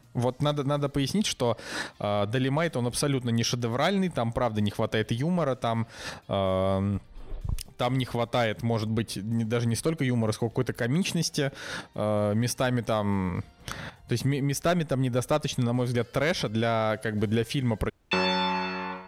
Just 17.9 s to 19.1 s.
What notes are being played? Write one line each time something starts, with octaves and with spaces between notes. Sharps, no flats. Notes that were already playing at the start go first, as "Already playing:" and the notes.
F#2 F#3 C#4 A5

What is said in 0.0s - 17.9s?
Вот надо, надо пояснить, что э, Долимайт, он абсолютно не шедевральный, там правда не хватает юмора, там... Э, там не хватает, может быть, не, даже не столько юмора, сколько какой-то комичности. Э, местами там то есть местами там недостаточно, на мой взгляд, трэша для, как бы, для фильма про